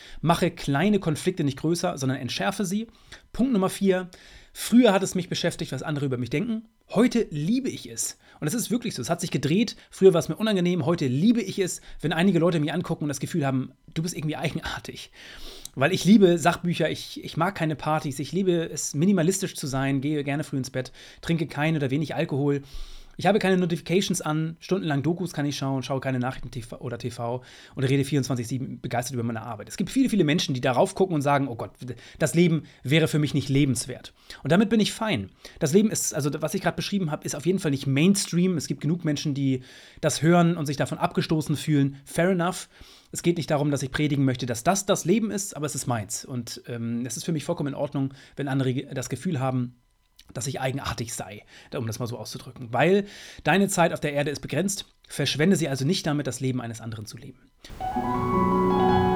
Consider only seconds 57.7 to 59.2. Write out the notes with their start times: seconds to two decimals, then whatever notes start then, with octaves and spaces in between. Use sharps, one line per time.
57.81 F#5
57.92 B2 G#5
58.04 B5
58.14 B1 C#6
58.33 F#3 B5
58.51 C#4 B5
58.70 B2 G#5
58.80 F#5
58.88 B1 G#5